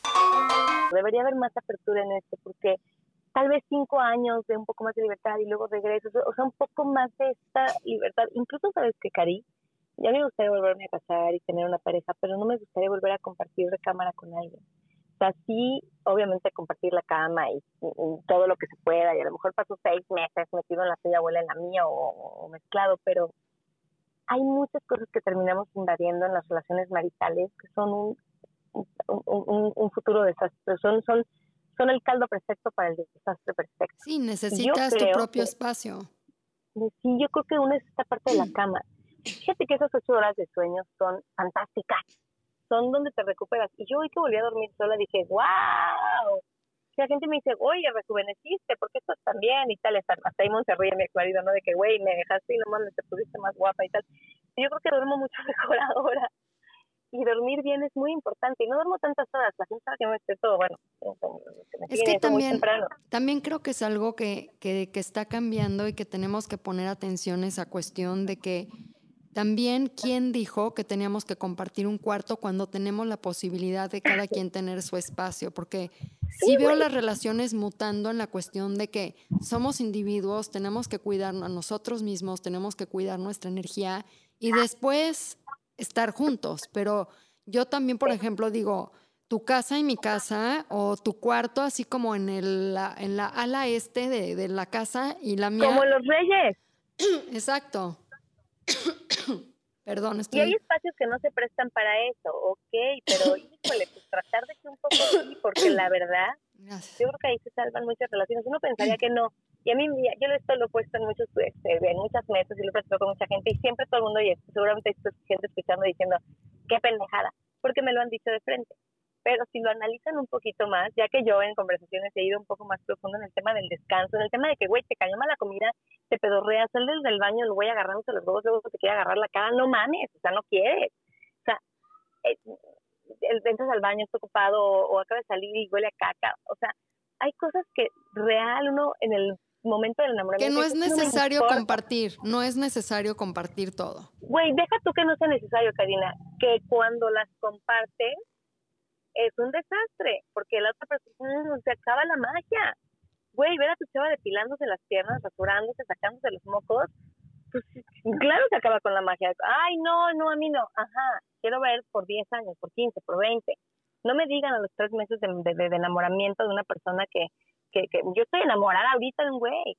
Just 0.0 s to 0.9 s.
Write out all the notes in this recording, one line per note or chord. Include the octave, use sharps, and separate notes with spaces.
D6
F#4 C#6 D#6
C4
C4 C6 D6
D#4